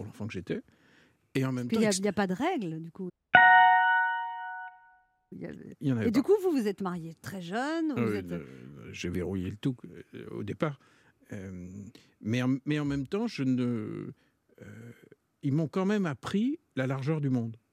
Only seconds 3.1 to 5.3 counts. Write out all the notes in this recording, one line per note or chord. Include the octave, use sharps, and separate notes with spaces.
F#5 A#5